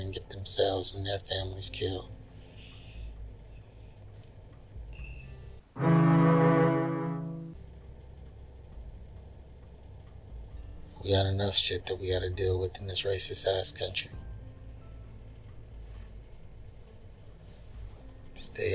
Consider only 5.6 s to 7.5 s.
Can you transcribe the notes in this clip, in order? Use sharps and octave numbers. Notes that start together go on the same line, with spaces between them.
C#3 E3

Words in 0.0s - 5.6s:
and get themselves and their families killed.